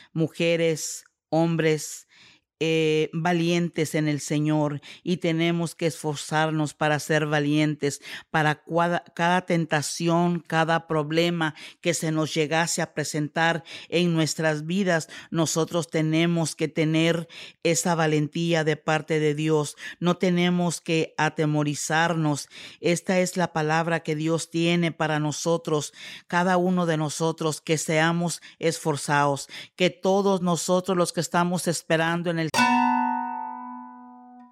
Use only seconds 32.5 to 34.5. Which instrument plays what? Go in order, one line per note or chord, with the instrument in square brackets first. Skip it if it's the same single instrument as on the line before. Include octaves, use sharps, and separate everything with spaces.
[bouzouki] B3 A5 A#5